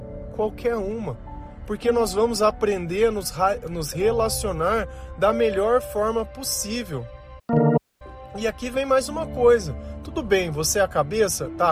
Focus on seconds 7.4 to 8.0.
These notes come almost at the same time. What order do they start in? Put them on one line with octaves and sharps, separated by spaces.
A#3 D#3 D3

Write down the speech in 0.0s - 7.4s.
qualquer uma porque nós vamos aprender a nos, nos relacionar da melhor forma possível.